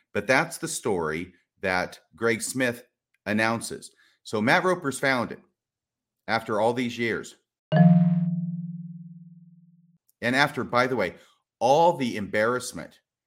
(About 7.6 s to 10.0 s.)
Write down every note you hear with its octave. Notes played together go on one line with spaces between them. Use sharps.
D#3 F3